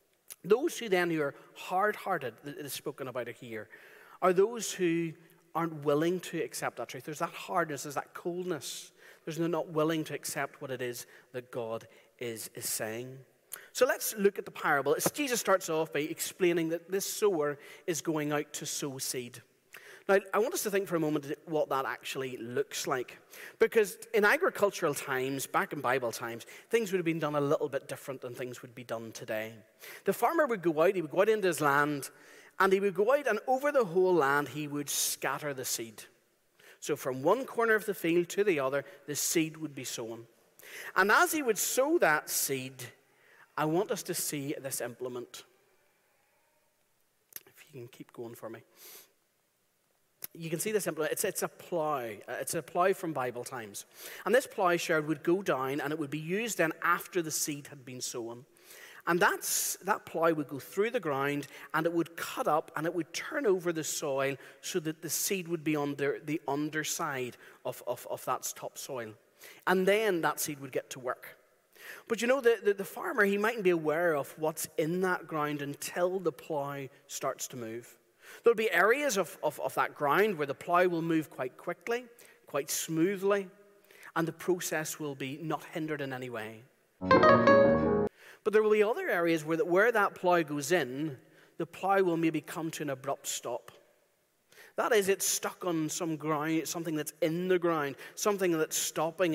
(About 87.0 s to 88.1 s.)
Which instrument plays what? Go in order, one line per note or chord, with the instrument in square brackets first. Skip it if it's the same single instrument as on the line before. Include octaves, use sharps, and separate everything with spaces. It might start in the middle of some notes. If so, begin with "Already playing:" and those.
Already playing: [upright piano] F#2
[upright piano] F3 A#3 D#4 F#4 [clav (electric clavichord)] C5
[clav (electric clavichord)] D#5
[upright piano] A#2 [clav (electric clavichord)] C#5
[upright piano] G#3 D#4 [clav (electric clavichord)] C#5
[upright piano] D#2
D#3 G#3